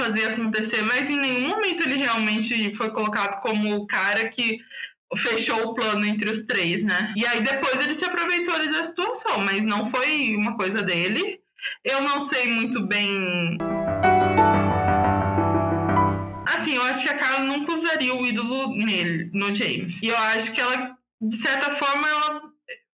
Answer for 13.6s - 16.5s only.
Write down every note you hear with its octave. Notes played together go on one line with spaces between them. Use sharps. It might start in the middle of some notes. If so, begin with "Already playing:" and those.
Already playing: E3 G3 E4 E5
G3
G2
G3 F#4 F#5
G2
E3 A4 A5
G2
G2
G2
G2
G2
E3
E3
E3
G2
B5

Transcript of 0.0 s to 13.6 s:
fazer acontecer, mas em nenhum momento ele realmente foi colocado como o cara que fechou o plano entre os três, né? E aí depois ele se aproveitou ali da situação, mas não foi uma coisa dele. Eu não sei muito bem.